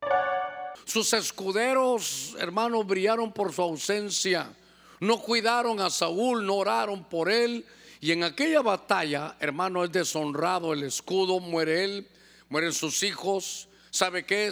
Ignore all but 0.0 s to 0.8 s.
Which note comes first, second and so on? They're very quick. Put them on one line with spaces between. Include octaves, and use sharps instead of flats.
D5 C#5 F#5